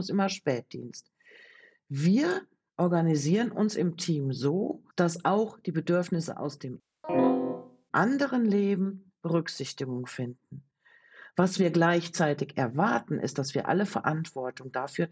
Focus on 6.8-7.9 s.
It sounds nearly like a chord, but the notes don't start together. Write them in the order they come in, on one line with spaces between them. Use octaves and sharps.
D#4 F3 C3 B3 C4